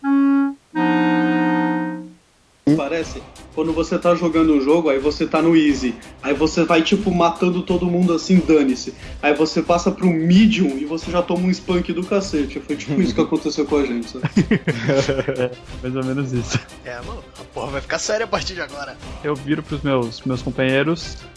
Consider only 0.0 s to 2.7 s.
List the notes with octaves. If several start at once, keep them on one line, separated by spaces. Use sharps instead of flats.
C#4
F3 B3 D4 D#4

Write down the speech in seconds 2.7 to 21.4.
isso parece? Quando você tá jogando um jogo, aí você tá no easy. Aí você vai, tipo, matando todo mundo assim, dane-se. Aí você passa pro medium e você já toma um spunk do cacete. Foi tipo isso que aconteceu com a gente, sabe? Mais ou menos isso. É, mano, a porra vai ficar séria a partir de agora. Eu viro pros meus, meus companheiros.